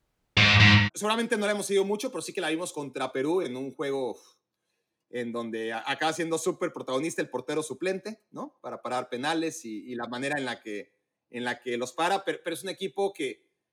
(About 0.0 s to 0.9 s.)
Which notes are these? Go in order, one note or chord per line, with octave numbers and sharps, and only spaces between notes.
G#2
G#2